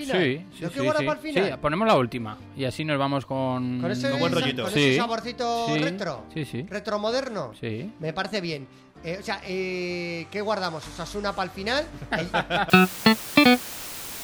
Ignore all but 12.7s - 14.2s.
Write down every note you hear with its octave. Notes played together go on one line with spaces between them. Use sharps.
F#3
A3
D4
B3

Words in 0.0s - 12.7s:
final? Sí, sí, ¿Lo sí, sí. para el final? Sí, ponemos la última y así nos vamos con... Con ese, Un buen rollito. con Sí. ese saborcito retro. sí, sí. Retro moderno. Sí. Me parece bien. Eh, o sea, eh, ¿qué guardamos? ¿Osasuna para el final?